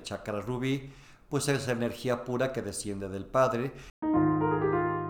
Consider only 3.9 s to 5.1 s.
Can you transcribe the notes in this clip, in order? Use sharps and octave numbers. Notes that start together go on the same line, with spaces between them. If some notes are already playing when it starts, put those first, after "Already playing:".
D#4
G#2 D#3 F4
A#4
G#4
G4
F4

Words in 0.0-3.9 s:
chakra rubí, pues es energía pura que desciende del Padre